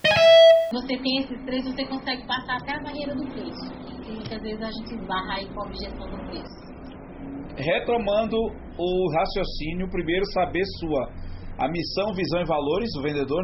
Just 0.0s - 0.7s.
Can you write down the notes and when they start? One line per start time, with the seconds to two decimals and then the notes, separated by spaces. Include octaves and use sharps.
0.05 D#5
0.11 G#5
0.17 E5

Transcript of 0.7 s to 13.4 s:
você tem esses três, você consegue passar até a barreira do preço. E muitas vezes a gente barra aí com a objeção do preço. Retomando o raciocínio, primeiro saber sua a missão, visão e valores do vendedor,